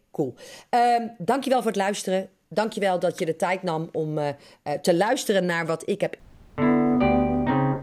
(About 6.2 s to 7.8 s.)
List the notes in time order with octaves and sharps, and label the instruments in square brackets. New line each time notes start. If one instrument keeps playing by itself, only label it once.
[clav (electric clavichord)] D3 E4 [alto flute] B3
[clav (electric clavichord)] D2 G4 D5
C#3 C4 D#4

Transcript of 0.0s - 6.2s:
cool. Um, dankjewel voor het luisteren. Dankjewel dat je de tijd nam om uh, uh, te luisteren naar wat ik heb